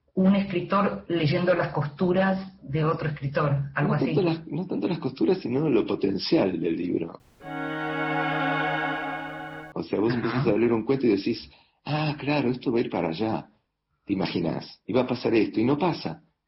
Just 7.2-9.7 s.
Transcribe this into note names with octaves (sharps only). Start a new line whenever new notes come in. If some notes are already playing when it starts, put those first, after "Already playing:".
D#3 C#4 F#5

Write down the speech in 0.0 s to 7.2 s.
un escritor leyendo las costuras de otro escritor, algo no así. Tanto las, no tanto las costuras, sino lo potencial del libro.